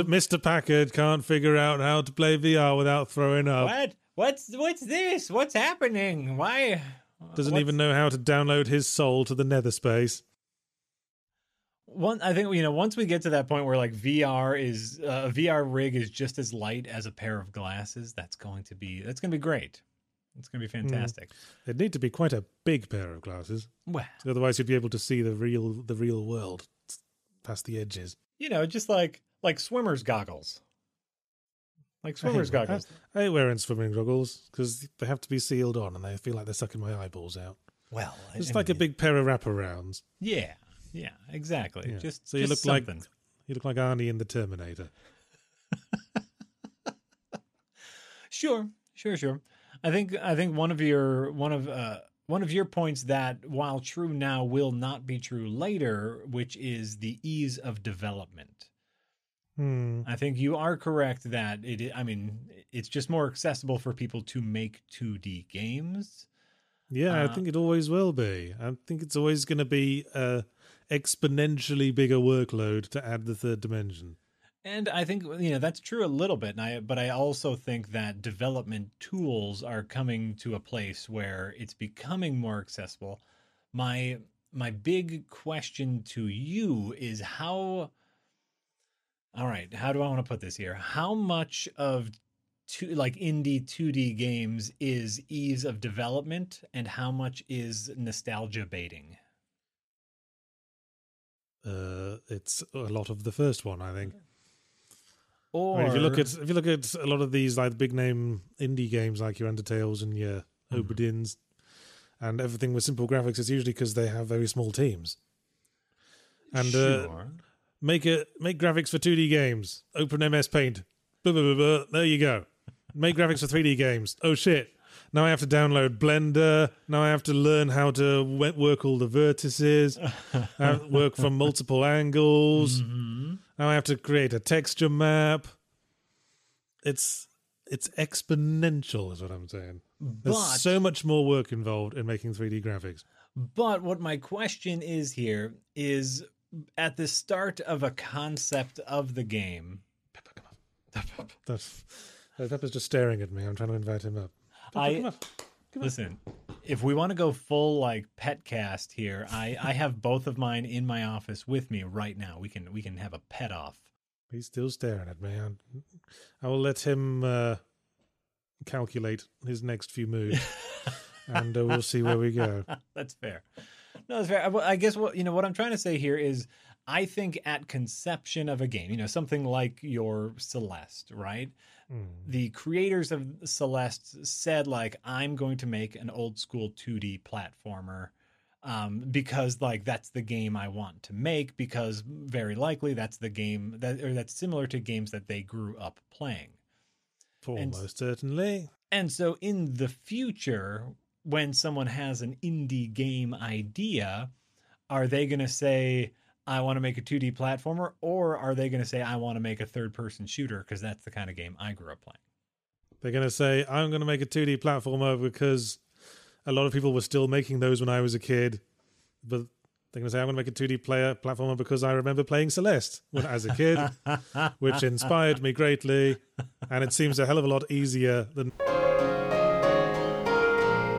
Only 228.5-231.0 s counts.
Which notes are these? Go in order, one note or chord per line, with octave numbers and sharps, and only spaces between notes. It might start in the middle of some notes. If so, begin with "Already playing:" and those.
C#5
D#3 A#3 C#4 F4 G#4 C5
C#5
C#3 F#3 C#4
F3 A#3 F4 G#4 D#5
D#3 G#3 C4 F#4 C#5
G#3 D#4 G#4
G#3 C#4 F4 G#4 A#4
A#4
A#2 F3 G#3 A#4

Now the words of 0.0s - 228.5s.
Mr. Packard can't figure out how to play VR without throwing up. what? What's what's this? What's happening? Why? Doesn't what's- even know how to download his soul to the nether space. One, I think you know. Once we get to that point where like VR is uh, a VR rig is just as light as a pair of glasses, that's going to be that's going to be great. It's going to be fantastic. It'd need to be quite a big pair of glasses. Well, Otherwise, you'd be able to see the real the real world past the edges. you know, just like like swimmers goggles, like swimmers I goggles. I, I hate wearing swimming goggles because they have to be sealed on, and they feel like they're sucking my eyeballs out. Well, It's I like a big pair of wraparounds. yeah, yeah, exactly. Yeah. Just so you just look something. like you look like Arnie in the Terminator. Sure, sure, sure. I think I think one of your one of uh one of your points that while true now will not be true later, which is the ease of development. Hmm. I think you are correct that it. I mean, it's just more accessible for people to make 2D games. Yeah, Uh, I think it always will be. I think it's always going to be a exponentially bigger workload to add the third dimension. And I think you know that's true a little bit. And I, but I also think that development tools are coming to a place where it's becoming more accessible. My my big question to you is how. All right, how do I want to put this here? How much of two like indie 2D games is ease of development, and how much is nostalgia baiting? Uh, it's a lot of the first one, I think. Or I mean, if you look at if you look at a lot of these like big name indie games like your Undertales and your Mm-hmm. Obra Dinns and everything with simple graphics, it's usually because they have very small teams. And uh, sure. Make it make graphics for 2D games. Open MS Paint. Blah, blah, blah. There you go. Make graphics for 3D games. Oh shit. Now I have to download Blender. Now I have to learn how to work all the vertices, uh, work from multiple angles. Now I have to create a texture map. It's it's exponential, is what I'm saying. There's so much more work involved in making 3D graphics. But what my question is here is at the start of a concept of the game, Pepper, come That's, uh, Pepper's just staring at me. I'm trying to invite him up. Pepper, I- come up. listen, if we want to go full like pet cast here, I, I have both of mine in my office with me right now. We can we can have a pet off. He's still staring at me. I, I will let him uh, calculate his next few moves, and uh, we'll see where we go. That's fair. No, that's fair. I, I guess what you know what I'm trying to say here is I think at conception of a game, you know, something like your Celeste, right? The creators of Celeste said like I'm going to make an old school 2D platformer um, because like that's the game I want to make because very likely that's the game that or that's similar to games that they grew up playing. Almost certainly. And so in the future, when someone has an indie game idea, are they going to say, I want to make a 2D platformer, or are they going to say, I want to make a third person shooter? Because that's the kind of game I grew up playing. They're going to say, I'm going to make a 2D platformer because a lot of people were still making those when I was a kid. But they're going to say, I'm going to make a 2D player platformer because I remember playing Celeste when as a kid, which inspired me greatly. And it seems a hell of a lot easier than